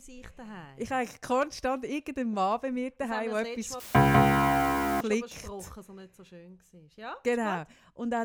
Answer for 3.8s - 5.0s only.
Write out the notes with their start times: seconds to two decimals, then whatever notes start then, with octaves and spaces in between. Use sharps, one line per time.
3.95 C#2
4.14 C#2